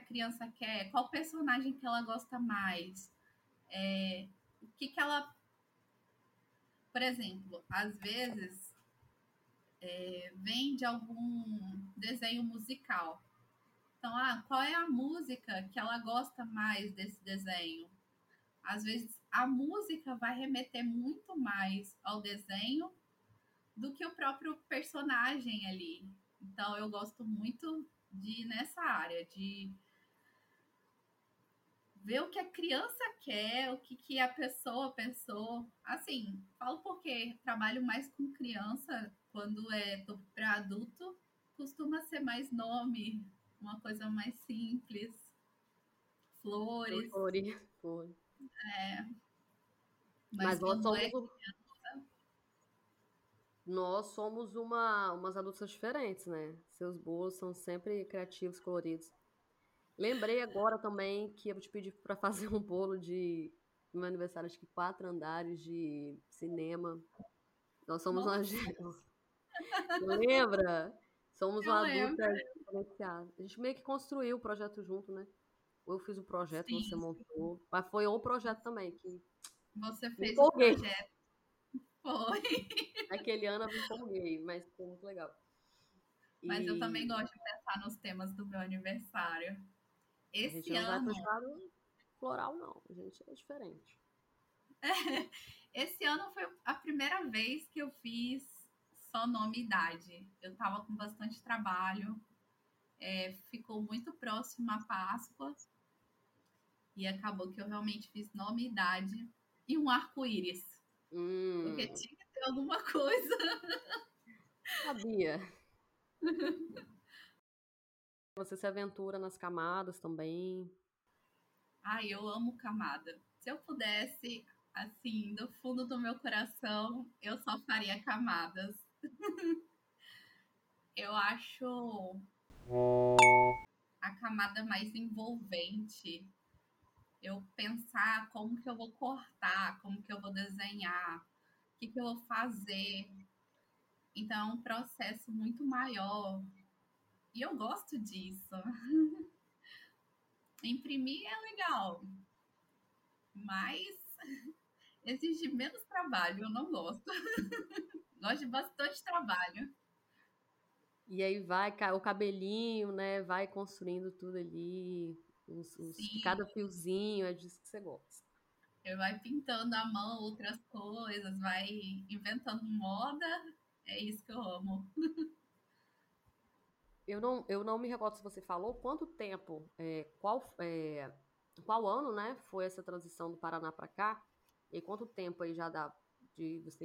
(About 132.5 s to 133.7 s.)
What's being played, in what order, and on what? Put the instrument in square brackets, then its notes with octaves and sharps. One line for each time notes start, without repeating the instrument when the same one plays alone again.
[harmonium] B2
[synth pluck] A5 C#7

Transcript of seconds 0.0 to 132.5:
criança quer? Qual personagem que ela gosta mais? É, o que, que ela. Por exemplo, às vezes é, vem de algum desenho musical. Então, ah, qual é a música que ela gosta mais desse desenho? Às vezes a música vai remeter muito mais ao desenho do que o próprio personagem ali. Então eu gosto muito de nessa área, de ver o que a criança quer, o que, que a pessoa pensou. Assim, falo porque trabalho mais com criança, quando é para adulto, costuma ser mais nome, uma coisa mais simples. Flores. Flores. Flores. É. Mas, Mas nós somos. É nós somos uma, umas adultas diferentes, né? Seus bolos são sempre criativos, coloridos. Lembrei agora também que eu te pedi para fazer um bolo de no meu aniversário, acho que quatro andares de cinema. Nós somos Nossa. uma. Lembra? Somos eu uma adulta diferenciada. A gente meio que construiu o projeto junto, né? eu fiz o projeto, sim, você montou. Sim. Mas foi o projeto também que. Você fez o projeto. Foi. Aquele ano eu me empolguei, mas foi muito legal. Mas e... eu também gosto de pensar nos temas do meu aniversário. Esse a gente ano. Não vai floral, não. A gente é diferente. Esse ano foi a primeira vez que eu fiz só nome e idade. Eu tava com bastante trabalho. É, ficou muito próximo à Páscoa. E acabou que eu realmente fiz nome e idade e um arco-íris. Hum. Porque tinha que ter alguma coisa. Sabia. Você se aventura nas camadas também. Ai, eu amo camada. Se eu pudesse, assim, do fundo do meu coração, eu só faria camadas. eu acho